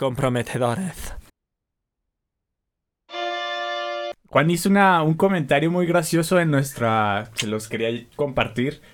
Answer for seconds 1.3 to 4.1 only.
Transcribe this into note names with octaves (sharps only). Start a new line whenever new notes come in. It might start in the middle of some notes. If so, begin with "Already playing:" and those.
F4 D5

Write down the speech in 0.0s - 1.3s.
comprometedores.